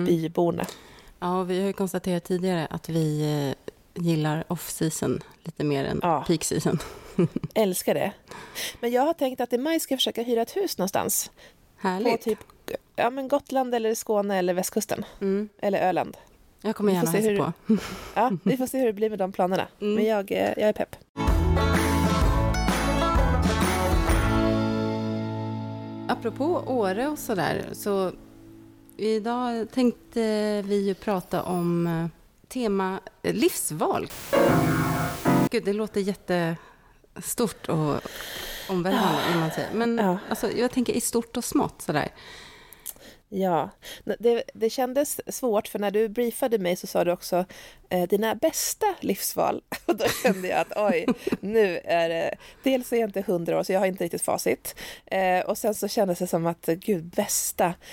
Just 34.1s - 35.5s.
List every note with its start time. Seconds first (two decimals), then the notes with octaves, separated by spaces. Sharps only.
34.33 F3 A#3 D4 E4 C5 C#5
34.47 A1 D#2 C3
35.25 C#3 E3 F#3 B3 D4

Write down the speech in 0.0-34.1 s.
byborna. Ja, vi har ju konstaterat tidigare att vi eh, gillar off-season lite mer än ja. peak-season. Älskar det. Men jag har tänkt att i maj ska jag försöka hyra ett hus någonstans. Härligt. På typ ja, men Gotland eller Skåne eller västkusten. Mm. Eller Öland. Jag kommer gärna hälsa på. ja, vi får se hur det blir med de planerna. Mm. Men jag, eh, jag är pepp. Apropå Åre och sådär, så idag tänkte vi ju prata om eh, tema livsval.